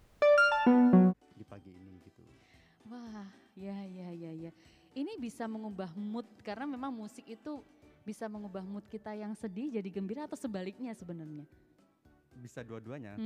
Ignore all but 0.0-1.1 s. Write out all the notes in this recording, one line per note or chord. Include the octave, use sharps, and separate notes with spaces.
D5
F6
A5
B3
F#3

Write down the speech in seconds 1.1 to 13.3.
di pagi ini gitu. Wah, ya ya ya ya. Ini bisa mengubah mood karena memang musik itu bisa mengubah mood kita yang sedih jadi gembira atau sebaliknya sebenarnya. Bisa dua-duanya, mm -mm.